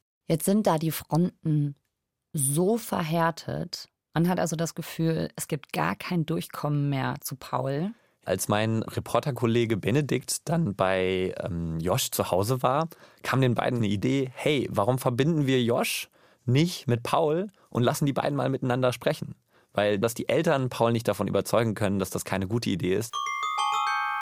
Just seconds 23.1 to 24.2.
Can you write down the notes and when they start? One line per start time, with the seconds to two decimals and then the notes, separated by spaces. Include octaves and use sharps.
23.13 C#6 D6
23.26 C7
23.43 D#6
23.58 G#5 A5 C#6 G7
23.72 D#6 E6 D#7
23.87 G6 C#7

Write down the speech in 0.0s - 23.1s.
Jetzt sind da die Fronten so verhärtet. Man hat also das Gefühl, es gibt gar kein Durchkommen mehr zu Paul. Als mein Reporterkollege Benedikt dann bei ähm, Josh zu Hause war, kam den beiden eine Idee, hey, warum verbinden wir Josh nicht mit Paul und lassen die beiden mal miteinander sprechen? Weil, dass die Eltern Paul nicht davon überzeugen können, dass das keine gute Idee ist,